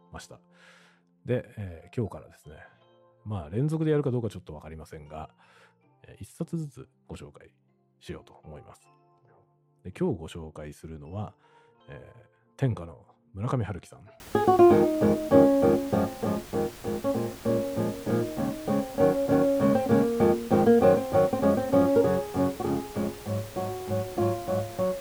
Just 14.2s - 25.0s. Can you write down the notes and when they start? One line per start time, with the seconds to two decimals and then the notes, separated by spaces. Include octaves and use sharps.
14.35 G#4
14.47 F#4
14.59 F4
14.70 F2 D#3 G#3 D#4
15.01 F2 D#3 G#3
15.31 F2 D#3 G#3 C#4
15.62 F2 D#3 G#3
15.92 F#2 F3 G#3 C4
16.22 F#2 F3 G#3 A#3
16.53 F2 D#3 G#3
16.84 F2 D#3 G#3
17.04 C#4
17.14 A#2 G#3 C4
17.45 A#2 G#3 C#4
17.76 A#2 F3 G#3
18.06 A#2 F3 G#3 D#4
18.37 D#2 C#3 G#3
18.67 D#2 C#3 G#3 C4
18.98 D#2 D#3 F#3 C#4
19.28 D#2 D#3 F#3 C#4
19.60 D#2 C#3 G#3
19.75 C4
19.89 D#2 C#3 G#3 A#3
20.20 F2 D#3 G#3
20.51 F2 D#3 G#3 C4
20.66 A#3
20.81 F#2 D#3 F#3 C4
20.97 C4
21.12 F#2 D#3 F#3
21.33 C4
21.42 F#2 F3 G#3 C#4
21.57 C4
21.72 F#2 F3 G#3 C#4
21.96 A#4
22.04 F#2 C#3 F#3 G#4
22.34 F#2 C#3 F#3
22.60 F#4
22.64 F2 C#3 G#3 G#4
22.95 F2 C#3 G#3
23.26 G#2 F#3
23.56 G#2 F#3 F#4
23.87 G#2 F#3
24.17 G#2 F#3 F4
24.48 G#2 F#3
24.78 F#3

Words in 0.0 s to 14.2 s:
ました。で、えー今日からですね、まあ連続でやるかどうかちょっとわかりませんが、えー一冊ずつご紹介しようと思います。で今日ご紹介するのは、えー天下の村上春樹さん